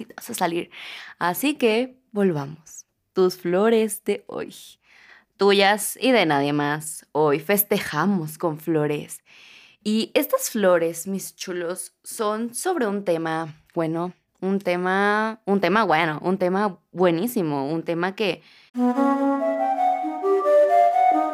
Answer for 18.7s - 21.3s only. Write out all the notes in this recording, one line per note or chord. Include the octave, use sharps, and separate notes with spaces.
B3
C#4
C#4
E5
G5
F#5
D#4
G4
D5
F5
F#5
D#4